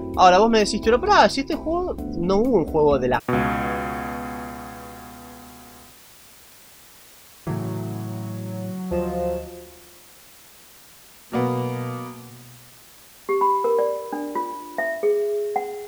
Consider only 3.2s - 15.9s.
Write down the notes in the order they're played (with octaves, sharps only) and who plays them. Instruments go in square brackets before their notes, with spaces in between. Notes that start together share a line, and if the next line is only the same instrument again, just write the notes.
[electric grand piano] C#2 B2
[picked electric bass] A2 E3 [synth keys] C#3 [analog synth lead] F#3
[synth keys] D2 D#5 E7 [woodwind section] F3
[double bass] B2 [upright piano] F#3 A#3 B3
[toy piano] G4
B5
A#4
D5
D4
F4
E5
G#4
F#5